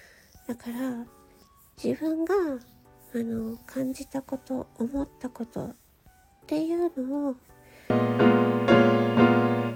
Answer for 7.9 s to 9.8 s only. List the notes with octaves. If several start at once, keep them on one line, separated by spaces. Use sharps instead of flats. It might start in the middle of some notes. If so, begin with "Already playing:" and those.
Already playing: A#2 G#3 B3 F4 D#5
A#2 G#3 B3 F4
A#2 G#3 B3 F4 C#5
A#2 G#3 B3 F4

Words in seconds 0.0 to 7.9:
だから、自分が、あの、感じたこと、思ったことっていうのを